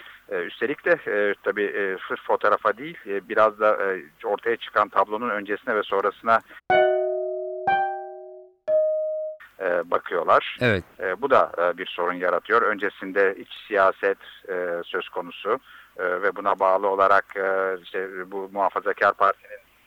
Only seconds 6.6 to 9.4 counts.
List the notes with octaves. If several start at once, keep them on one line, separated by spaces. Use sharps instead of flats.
F#4 D#5 E5 F#5
G5
D#5